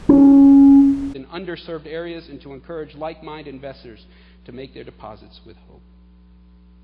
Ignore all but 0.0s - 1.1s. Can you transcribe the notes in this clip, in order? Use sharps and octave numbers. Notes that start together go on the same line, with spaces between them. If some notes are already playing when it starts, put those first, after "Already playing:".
C#4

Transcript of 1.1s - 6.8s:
in underserved areas and to encourage like minded investors to make their deposits with Hope.